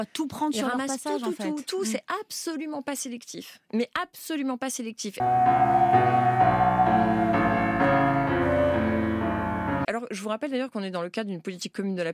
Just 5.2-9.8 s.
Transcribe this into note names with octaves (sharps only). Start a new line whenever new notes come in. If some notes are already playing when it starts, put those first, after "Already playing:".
Already playing: C#2 B2 F#5
C#2
B2
B1
A2 F5
A1
C#3 F5 F#5
F2
D5
A2
B1
C#3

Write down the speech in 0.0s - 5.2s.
Tout prendre sur leur passage tout, en fait. Tout, tout, mmh. c'est absolument pas sélectif, mais absolument pas sélectif.